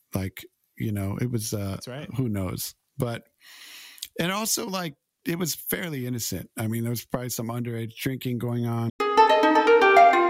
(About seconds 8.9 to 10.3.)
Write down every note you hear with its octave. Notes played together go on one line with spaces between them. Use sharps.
G#4
A4
D#5
D#4
A4
A#4
G4
F5
F4